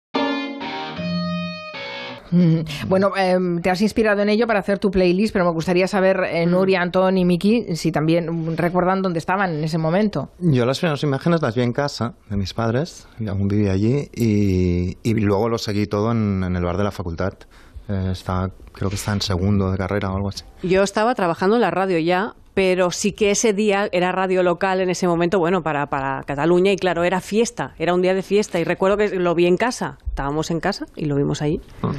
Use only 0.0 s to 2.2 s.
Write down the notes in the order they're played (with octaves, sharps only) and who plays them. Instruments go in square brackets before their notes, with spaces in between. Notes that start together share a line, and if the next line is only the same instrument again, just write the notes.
[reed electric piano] A#3 [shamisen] C#4 D4 A#4 [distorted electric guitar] F4
[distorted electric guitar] D#2 D#3 [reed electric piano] G4 A#5
[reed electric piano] F#2 F3 [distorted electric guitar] D#5
[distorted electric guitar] B2 C#5 [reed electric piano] A5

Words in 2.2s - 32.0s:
Mm. Bueno, em, te has inspirado en ello para hacer tu playlist, pero me gustaría saber, eh, Nuria, Antón y Miki, si también mm, recuerdan dónde estaban en ese momento. Yo las primeras imágenes las vi en casa de mis padres, y aún vivía allí, y, y luego lo seguí todo en, en el bar de la facultad. Eh, estaba, creo que está en segundo de carrera o algo así. Yo estaba trabajando en la radio ya, pero sí que ese día era radio local en ese momento, bueno, para, para Cataluña, y claro, era fiesta, era un día de fiesta, y recuerdo que lo vi en casa, estábamos en casa y lo vimos ahí.